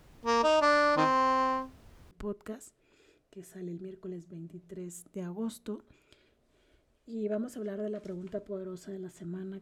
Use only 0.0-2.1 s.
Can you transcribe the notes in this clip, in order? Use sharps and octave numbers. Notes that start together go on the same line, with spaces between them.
A#3
D#4
D4
D#3 C4